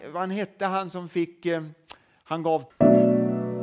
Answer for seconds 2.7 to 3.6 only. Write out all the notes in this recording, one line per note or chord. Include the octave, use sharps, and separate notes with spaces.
B2 F#3 A3 D4 D5 E5